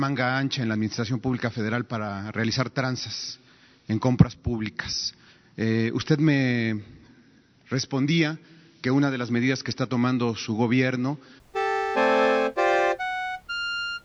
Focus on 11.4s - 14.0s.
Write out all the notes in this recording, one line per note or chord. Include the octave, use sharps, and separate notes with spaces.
G4 A4 A5
A3 C4 A4 C5 D5 G#5
F4 G4 C5 D5
F#5
F6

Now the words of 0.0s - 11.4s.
manga ancha en la Administración Pública Federal para realizar tranzas en compras públicas. Eh, usted me respondía que una de las medidas que está tomando su gobierno